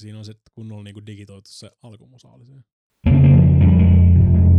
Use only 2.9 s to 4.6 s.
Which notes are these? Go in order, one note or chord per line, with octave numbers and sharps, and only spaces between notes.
F2 C#3 A#3 C4
A#3
F3
F2 C#3 G3
G#3
F2 C3
G#3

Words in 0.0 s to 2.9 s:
siinä on se kunnolla niinku digitoitu se alkumusa oli se.